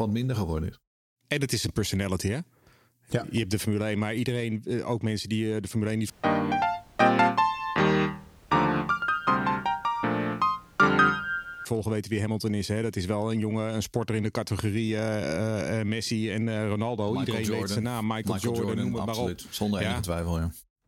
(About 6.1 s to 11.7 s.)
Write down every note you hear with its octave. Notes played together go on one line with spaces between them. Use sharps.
G2 D#3 A#3 D4 D#5 G5
G5
F5 A5
A#2 G3 C4 D#5 G5
F5 A5
A5 C6
D#2 D#3 G3
D#2 D3 F3 A3 A#5 D6
D6 F6
F6
D#6 G6
D2 C3 G3 C6 D#6
A5 C6
G5 A#5
A#5 D6
A#2 F3 A3 D4
C6 D#6
F2 D3 G3 D6 F6
D#6 G6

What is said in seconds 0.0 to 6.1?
wat minder geworden is. En het is een personality, hè? Ja. Je hebt de Formule 1, maar iedereen, ook mensen die eh, de Formule 1 niet